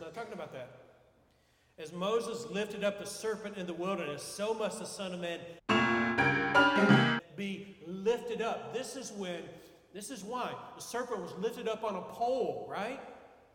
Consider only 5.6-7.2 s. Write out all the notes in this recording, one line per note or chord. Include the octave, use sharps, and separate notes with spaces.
F1 A#2 A3 C#6 E7 F7
C#2 G2 A#4 G5 G#6 D7
C#4 D4 G4 B5 F6 F7
G3 G#3 C4
D#3 E3 A#3 G4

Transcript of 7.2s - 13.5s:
be lifted up. This is when, this is why the serpent was lifted up on a pole, right?